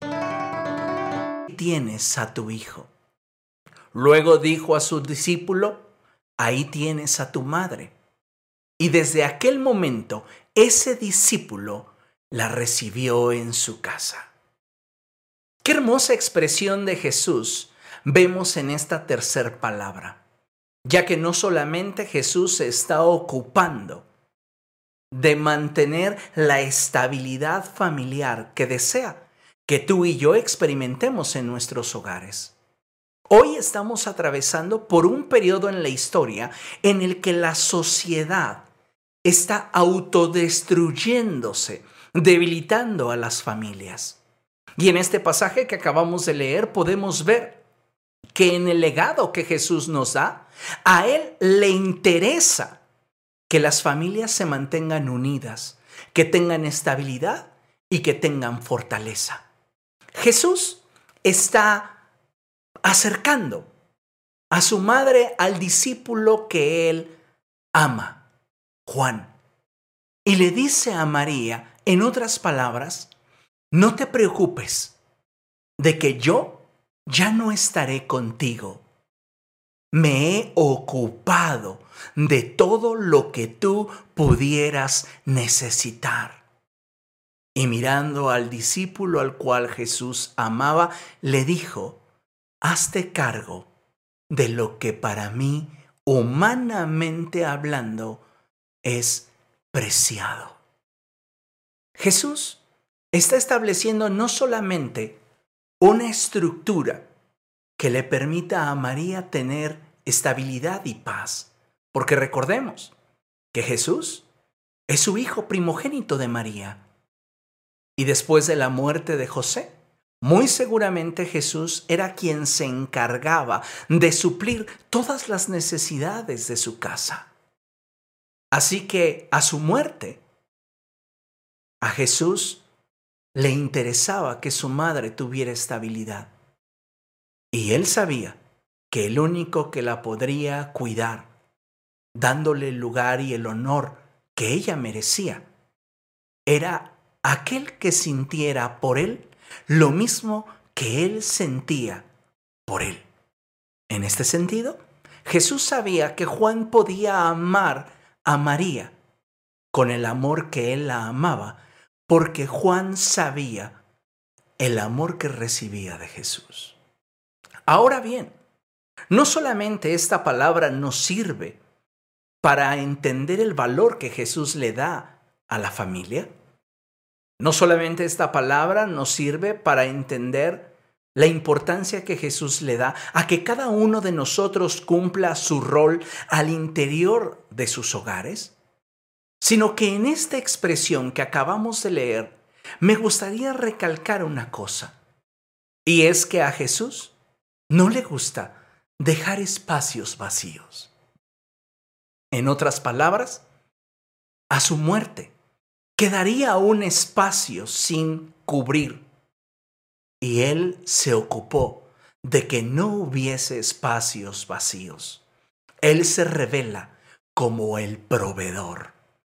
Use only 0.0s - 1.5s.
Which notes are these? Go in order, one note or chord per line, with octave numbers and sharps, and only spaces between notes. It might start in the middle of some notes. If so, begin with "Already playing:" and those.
D4
E4
F#4
G4
F#4
E4
D4
E4
F#4
G4
F#4
D4 E4